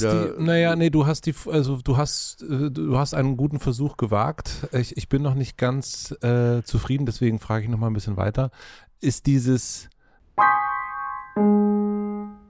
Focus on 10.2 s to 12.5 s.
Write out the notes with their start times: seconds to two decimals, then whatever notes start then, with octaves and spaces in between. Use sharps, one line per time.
10.38 G#5 C6 C#6 D#6 G6 B6
11.36 G#3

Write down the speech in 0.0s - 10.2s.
die, naja, nee, du hast die, also du hast, äh, du hast einen guten Versuch gewagt. Ich, ich bin noch nicht ganz äh, zufrieden, deswegen frage ich noch mal ein bisschen weiter. Ist dieses